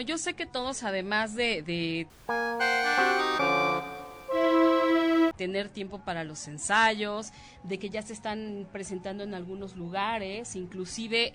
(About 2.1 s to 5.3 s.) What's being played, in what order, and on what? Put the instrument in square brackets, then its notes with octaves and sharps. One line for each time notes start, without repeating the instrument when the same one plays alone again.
[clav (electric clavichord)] A#3 [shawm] G#5
[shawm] C5 [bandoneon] F#5 G5 F#6
[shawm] D4
[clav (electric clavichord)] C4 F#4 G4
[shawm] D#4
[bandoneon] D3 F3 [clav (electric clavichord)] C#4 [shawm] D6
[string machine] E4 E5 [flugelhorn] C5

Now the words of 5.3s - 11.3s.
tener tiempo para los ensayos, de que ya se están presentando en algunos lugares, inclusive